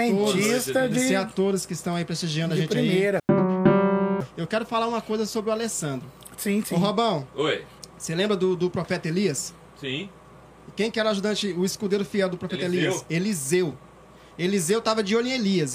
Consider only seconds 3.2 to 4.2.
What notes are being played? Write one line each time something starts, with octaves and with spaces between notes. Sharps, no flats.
G3
F#3
G3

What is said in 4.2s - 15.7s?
aí. Eu quero falar uma coisa sobre o Alessandro. Sim, sim. Ô, Robão, Oi. você lembra do, do profeta Elias? Sim. Quem que era o ajudante, o escudeiro fiel do profeta Eliseu. Elias? Eliseu. Eliseu estava de olho em Elias.